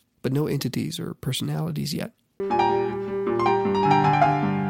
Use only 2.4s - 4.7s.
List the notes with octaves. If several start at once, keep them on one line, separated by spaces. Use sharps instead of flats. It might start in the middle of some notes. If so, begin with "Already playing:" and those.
Already playing: G3
A#2 G#5
G5 A#5
G3
G3
G3
A#2
C6
G3 G5 A#5
G2
A#5
D3 G#5
G5 A#5
D3 G#5
G5
D3 F5 G#5
G2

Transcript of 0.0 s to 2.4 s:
but no entities or personalities yet.